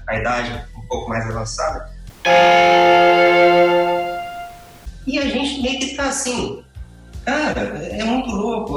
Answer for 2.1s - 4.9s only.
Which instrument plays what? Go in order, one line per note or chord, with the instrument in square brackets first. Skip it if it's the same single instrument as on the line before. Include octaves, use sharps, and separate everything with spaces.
[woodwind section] F3 [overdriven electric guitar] A4 G#5 [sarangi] F5